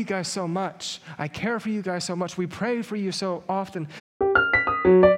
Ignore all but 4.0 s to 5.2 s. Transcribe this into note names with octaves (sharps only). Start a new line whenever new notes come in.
G4
F6
B6
D#6
F#3
D5